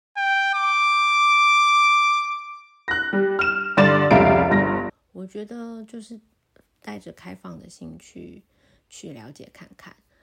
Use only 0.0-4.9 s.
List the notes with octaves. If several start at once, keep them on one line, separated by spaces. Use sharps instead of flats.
G5
D6
F#6 A#6
G3
F6 E7
G2 D3 D5 C6 A6 E7
F1 C#2 G3 E5 F5 D7
G1 G2 A#6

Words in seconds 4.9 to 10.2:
我觉得就是带着开放的心去去了解看看，